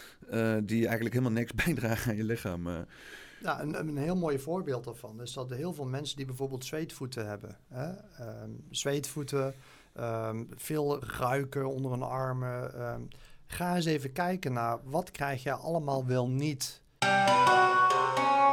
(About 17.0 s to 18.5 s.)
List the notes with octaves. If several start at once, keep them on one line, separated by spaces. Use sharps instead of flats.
G3
B4
F#4
C3
C#4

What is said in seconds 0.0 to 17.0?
eh, die eigenlijk helemaal niks bijdragen aan je lichaam. eh. Ja, een, een heel mooi voorbeeld daarvan is dat er heel veel mensen die bijvoorbeeld zweetvoeten hebben. Hè? Ehm, zweetvoeten, ehm, veel ruiken onder hun armen. ehm, ga eens even kijken naar wat krijg je allemaal wel niet